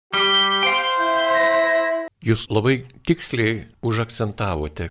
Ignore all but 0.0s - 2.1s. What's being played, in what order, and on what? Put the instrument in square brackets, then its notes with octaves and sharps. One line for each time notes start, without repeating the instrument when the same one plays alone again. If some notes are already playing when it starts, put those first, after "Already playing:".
[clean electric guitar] G3 [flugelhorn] G4 [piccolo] G7
[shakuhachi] C5 [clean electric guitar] F5 G5
[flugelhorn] E4 [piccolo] G6
[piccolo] A#6